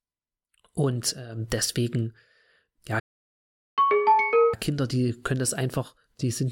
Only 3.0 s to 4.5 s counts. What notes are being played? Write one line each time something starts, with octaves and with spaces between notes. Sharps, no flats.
C#6
G#4
A5
C#7
A#4